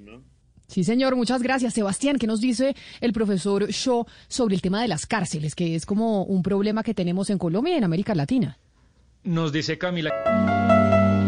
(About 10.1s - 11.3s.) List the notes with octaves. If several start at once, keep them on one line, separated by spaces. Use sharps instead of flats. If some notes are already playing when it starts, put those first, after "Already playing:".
Already playing: C#5 E5
G2 G3 A#3 E5
F5
E5
E5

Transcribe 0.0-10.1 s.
no? Sí, señor, muchas gracias. Sebastián, ¿qué nos dice el profesor Shaw sobre el tema de las cárceles, que es como un problema que tenemos en Colombia y en América Latina? Nos dice Camila